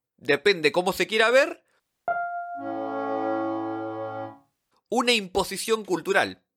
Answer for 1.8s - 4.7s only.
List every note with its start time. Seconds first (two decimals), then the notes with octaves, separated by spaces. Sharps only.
2.08 F5
2.57 A2 C#4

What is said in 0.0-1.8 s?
depende cómo se quiera ver,